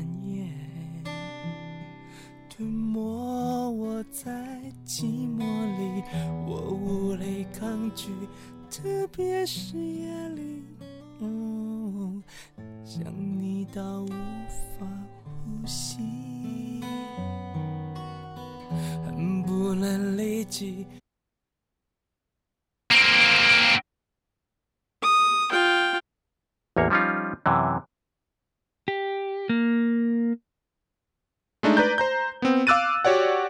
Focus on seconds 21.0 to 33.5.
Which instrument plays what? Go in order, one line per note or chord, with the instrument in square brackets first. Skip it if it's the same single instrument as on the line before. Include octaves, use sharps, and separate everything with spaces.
[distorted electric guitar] A#3 C4
[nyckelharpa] D#6
F4 G5
[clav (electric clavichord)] A1 E2 A#3 C#5
F3 G3 C#4 D#4 F4
F#2 C3 E3
[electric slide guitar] G4
A#3
[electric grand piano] G#3 A3 D4 D#4
B4 D5 A#5 G6
C5 A#5 G6
B3 C4
F5 D6 E6 F#6 A6 D#7
F#4 G4 C#5 D5 F#5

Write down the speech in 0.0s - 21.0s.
眼吞没我在寂寞里，我无力抗拒，特别是夜里，想你到无法呼吸。不能立即